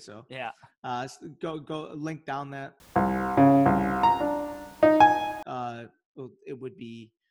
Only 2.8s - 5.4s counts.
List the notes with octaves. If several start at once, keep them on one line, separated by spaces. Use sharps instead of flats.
C2
C#3
C2
A#5
D4
D#4
G#5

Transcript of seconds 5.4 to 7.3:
Uh, it would be